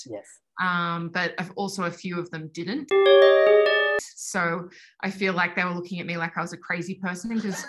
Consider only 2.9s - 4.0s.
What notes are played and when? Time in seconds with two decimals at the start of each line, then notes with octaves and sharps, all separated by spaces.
2.91 G4
3.06 C#5
3.22 D#5
3.47 G#4
3.66 D5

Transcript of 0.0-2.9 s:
Yes. Um, but also a few of them didn't.